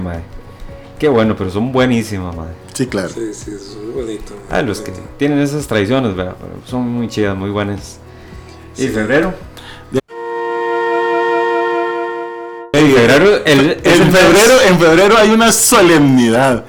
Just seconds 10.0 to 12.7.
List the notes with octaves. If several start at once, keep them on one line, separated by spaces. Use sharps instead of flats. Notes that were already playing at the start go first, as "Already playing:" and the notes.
F4 A#4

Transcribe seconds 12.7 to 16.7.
ahí, En febrero, el, es en febrero, en febrero hay una solemnidad.